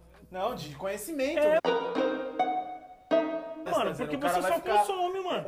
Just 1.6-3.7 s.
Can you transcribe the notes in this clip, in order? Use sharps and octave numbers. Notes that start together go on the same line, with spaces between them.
A#4 B4 A#5 B5
C4 D#4 A#4 C5
F#5
D#4 E5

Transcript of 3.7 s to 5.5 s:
mano, dizendo? porque você só ficar- consome, mano.